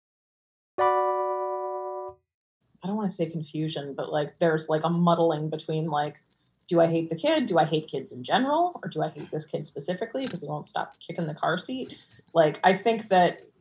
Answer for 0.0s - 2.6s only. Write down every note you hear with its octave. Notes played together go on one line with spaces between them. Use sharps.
F#4 D5 F#5 B5 D6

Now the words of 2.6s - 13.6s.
I don't want to say confusion, but like, there's like a muddling between like, do I hate the kid? Do I hate kids in general? Or do I hate this kid specifically because he won't stop kicking the car seat? Like, I think that